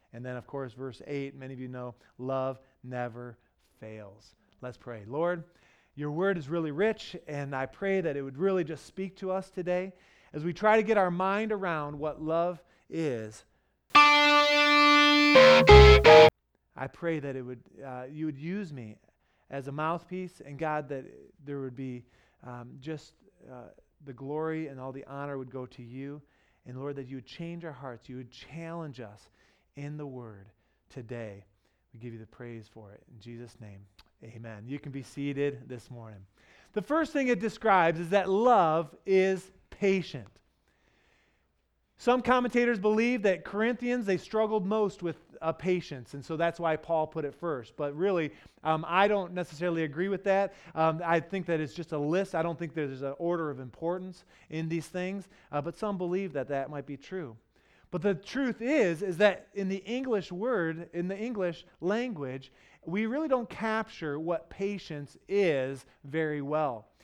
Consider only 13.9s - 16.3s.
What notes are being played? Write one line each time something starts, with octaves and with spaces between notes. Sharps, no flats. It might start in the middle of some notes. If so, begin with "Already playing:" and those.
D4 D6
D#2 C5
C2 G#4 C5 E5
A#2 E3 A#4 D#5 G#5